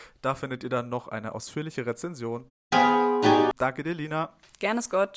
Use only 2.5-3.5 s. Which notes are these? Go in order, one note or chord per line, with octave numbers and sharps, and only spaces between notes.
B3 G#4 C5 F5 G5
D#4 F#4 G4 D5 G#5